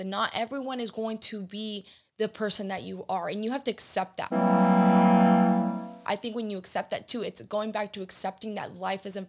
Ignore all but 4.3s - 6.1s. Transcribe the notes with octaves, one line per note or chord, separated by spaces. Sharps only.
E3 F#3 G3 A#3 C4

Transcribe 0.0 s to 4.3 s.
And not everyone is going to be the person that you are. And you have to accept that.